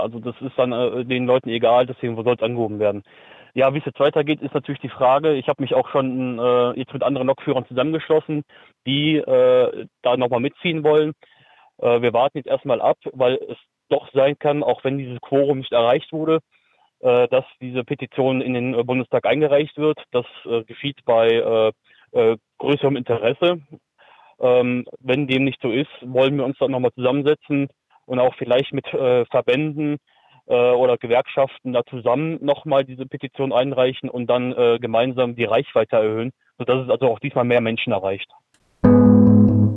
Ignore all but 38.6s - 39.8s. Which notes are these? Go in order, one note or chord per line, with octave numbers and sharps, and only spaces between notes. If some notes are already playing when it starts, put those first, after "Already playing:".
G#2 G#3 B3
G#2
G#2
G#2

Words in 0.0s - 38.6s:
Also das ist dann äh, den Leuten egal, deswegen soll es angehoben werden. Ja, wie es jetzt weitergeht, ist natürlich die Frage. Ich habe mich auch schon äh, jetzt mit anderen Lokführern zusammengeschlossen, die äh, da nochmal mitziehen wollen. Äh, wir warten jetzt erstmal ab, weil es doch sein kann, auch wenn dieses Quorum nicht erreicht wurde, äh, dass diese Petition in den äh, Bundestag eingereicht wird. Das äh, geschieht bei äh, größerem Interesse. Ähm, wenn dem nicht so ist, wollen wir uns dann nochmal zusammensetzen und auch vielleicht mit äh, Verbänden äh, oder Gewerkschaften da zusammen nochmal diese Petition einreichen und dann äh, gemeinsam die Reichweite erhöhen, sodass es also auch diesmal mehr Menschen erreicht.